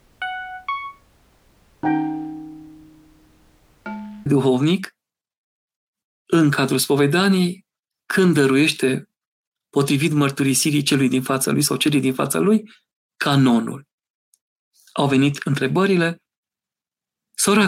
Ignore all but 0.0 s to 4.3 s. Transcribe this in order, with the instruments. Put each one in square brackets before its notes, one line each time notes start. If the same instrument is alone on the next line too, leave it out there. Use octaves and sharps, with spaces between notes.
[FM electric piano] F#5
C#6
[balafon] D#3 C#4 [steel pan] D#4 F#5 G5
[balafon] G#3 A5